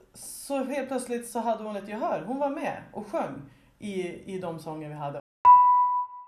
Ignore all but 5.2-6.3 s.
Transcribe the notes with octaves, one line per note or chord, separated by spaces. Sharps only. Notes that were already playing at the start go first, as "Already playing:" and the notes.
B5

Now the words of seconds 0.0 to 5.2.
så helt plötsligt så hade hon ett gehör. Hon var med och sjöng i, i de sånger vi hade.